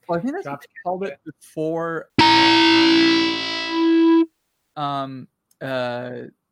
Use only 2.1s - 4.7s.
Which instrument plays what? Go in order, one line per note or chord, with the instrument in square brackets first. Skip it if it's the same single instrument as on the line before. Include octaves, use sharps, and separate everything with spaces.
[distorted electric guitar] E4 A#5